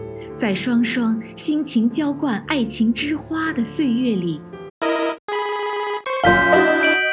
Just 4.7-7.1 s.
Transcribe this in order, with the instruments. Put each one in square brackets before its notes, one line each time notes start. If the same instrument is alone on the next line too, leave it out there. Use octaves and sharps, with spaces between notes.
[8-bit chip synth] E4 A#4 D#5
G#4 B5
C5 C#6
[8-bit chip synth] G1 [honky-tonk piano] F#2 A#2 F5 [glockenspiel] G6 B6 G7
[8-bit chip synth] D4 E4 [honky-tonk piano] F#4 D#5
[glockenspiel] G6 D7 F#7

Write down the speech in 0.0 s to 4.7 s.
在双双心情浇灌爱情之花的岁月里，